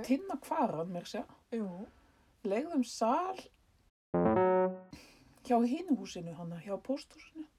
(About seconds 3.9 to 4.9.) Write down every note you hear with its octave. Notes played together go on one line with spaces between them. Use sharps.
F2
A2
F#3